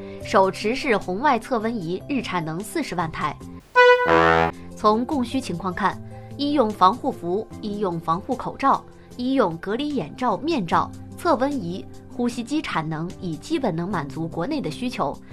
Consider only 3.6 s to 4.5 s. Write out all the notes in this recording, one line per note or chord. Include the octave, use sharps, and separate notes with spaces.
B4
E2